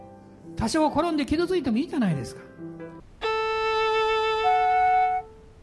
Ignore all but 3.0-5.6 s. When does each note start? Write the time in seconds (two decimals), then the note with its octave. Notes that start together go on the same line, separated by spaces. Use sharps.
3.22 A4
4.44 F#5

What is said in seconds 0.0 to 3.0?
多少転んで傷ついてもいいじゃないですか。